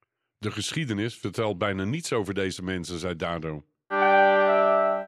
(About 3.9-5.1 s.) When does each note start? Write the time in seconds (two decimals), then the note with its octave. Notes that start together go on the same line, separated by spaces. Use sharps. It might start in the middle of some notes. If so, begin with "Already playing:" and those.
Already playing: G3 D4 G4
4.02 G5
4.48 E5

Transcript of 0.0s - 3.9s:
De geschiedenis vertelt bijna niets over deze mensen, zei Dado.